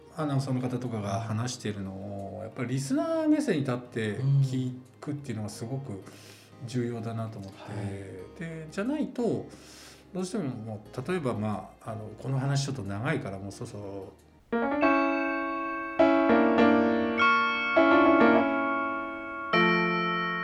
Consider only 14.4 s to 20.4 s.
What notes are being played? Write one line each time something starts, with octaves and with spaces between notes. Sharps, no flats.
A#3
C#4
D4
C#4 E4 C#6 G6 C#7 E7
C#4 E4
A#3 D4
A#3 D4
C#6 F6 C#7
C#4 E4
D4 F4
C#4 E4
A#3 D4
C#4 E4
F3 A3 E6 A#6 D7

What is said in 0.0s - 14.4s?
アナウンサーの方とかが話しているのをやっぱりリスナー目線に立って聞くっていうのがすごく重要だなと思って、はい。でじゃないとどうしてももう例えば、まあ、あのこの話ちょっと長いからもうそろそろ